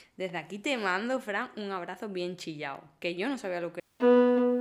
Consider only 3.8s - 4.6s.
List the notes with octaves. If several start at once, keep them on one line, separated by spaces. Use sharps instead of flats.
B3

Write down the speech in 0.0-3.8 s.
Desde aquí te mando, Fran, un abrazo bien chillado, que yo no sabía lo que